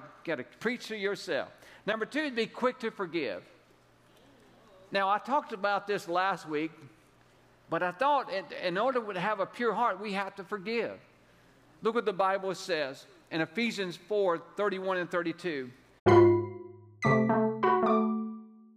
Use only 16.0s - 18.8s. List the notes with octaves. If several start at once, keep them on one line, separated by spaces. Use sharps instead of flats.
G#2 F4 F#4 B5 C7
C3 A3 D6 B6
A3
F#4 F#5 B5
A3 D6